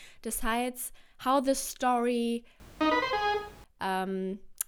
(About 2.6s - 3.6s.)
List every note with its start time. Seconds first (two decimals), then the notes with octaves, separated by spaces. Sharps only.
2.81 D#4
2.91 B4
3.02 C5
3.13 G#4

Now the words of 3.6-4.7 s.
um,